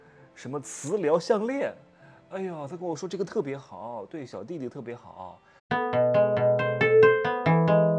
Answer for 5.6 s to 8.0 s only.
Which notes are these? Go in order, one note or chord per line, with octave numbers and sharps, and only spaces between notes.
B3
B2
G#3
B2
C5
A4
C5
B3
E3
G#3